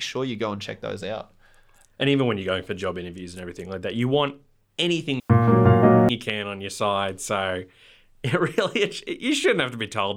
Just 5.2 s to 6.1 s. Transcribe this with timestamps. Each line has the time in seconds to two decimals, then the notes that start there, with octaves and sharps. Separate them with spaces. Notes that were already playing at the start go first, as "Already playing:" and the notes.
5.30 A#2
5.48 F#3 A#3
5.65 A#2 F5
5.83 F#3 A#3 D#5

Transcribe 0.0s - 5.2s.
sure you go and check those out. And even when you're going for job interviews and everything like that, you want anything